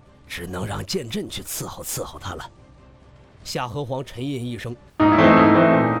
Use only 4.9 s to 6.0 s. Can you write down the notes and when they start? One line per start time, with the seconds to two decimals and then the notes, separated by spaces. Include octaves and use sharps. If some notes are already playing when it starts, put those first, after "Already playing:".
5.00 G#2 D#4
5.12 E4
5.18 E3 A3 C4
5.24 D#4
5.36 G#2 E4
5.54 E3 A3 C4
5.73 A#2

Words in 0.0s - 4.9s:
只能让剑阵去伺候伺候他了。夏河皇沉吟一声，